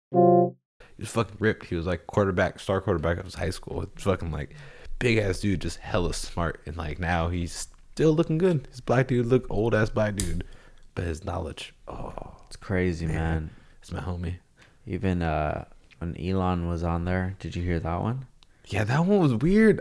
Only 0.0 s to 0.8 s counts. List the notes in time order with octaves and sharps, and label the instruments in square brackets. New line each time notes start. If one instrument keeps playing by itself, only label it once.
[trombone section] C3 F#3 C4 F4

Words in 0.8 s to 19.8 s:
he was fucking ripped. He was like quarterback, star quarterback of his high school. It's fucking like big ass dude, just hella smart. And like now he's still looking good. He's a black dude, look old ass black dude, but his knowledge, oh, It's crazy, man. it's my homie. Even uh when Elon was on there, did you hear that one? Yeah, that one was weird.